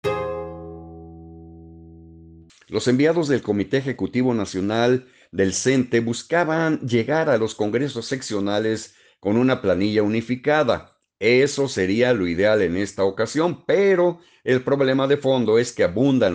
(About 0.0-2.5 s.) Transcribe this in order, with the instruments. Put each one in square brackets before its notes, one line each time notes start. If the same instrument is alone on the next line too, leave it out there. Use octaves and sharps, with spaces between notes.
[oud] E2 G#4 C5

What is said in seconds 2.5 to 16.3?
los enviados del Comité Ejecutivo Nacional del CENTE buscaban llegar a los congresos seccionales con una planilla unificada. Eso sería lo ideal en esta ocasión, pero el problema de fondo es que abundan